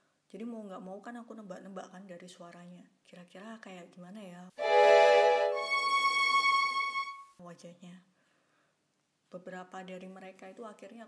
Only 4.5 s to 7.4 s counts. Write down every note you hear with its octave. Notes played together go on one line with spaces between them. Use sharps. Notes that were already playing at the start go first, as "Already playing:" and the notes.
G#4 B4 D5 E5
C#6